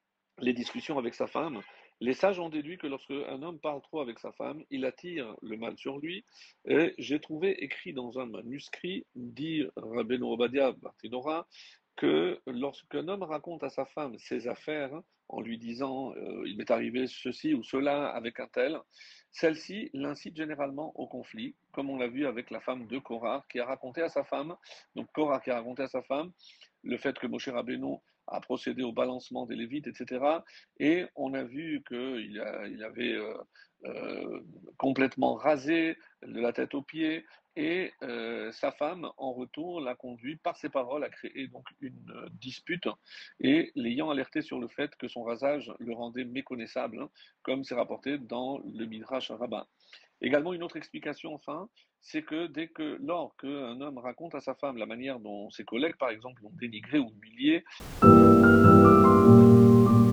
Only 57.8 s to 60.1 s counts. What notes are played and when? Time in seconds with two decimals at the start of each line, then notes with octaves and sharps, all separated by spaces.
58.02 G2 E3 G3 A#3 E6
58.23 E6
58.43 F6
58.64 G2 E3 G3 A#3 E6
58.84 D6
59.04 C6
59.25 A#2 G3 A#3
59.85 A#2 G3 A#3 D6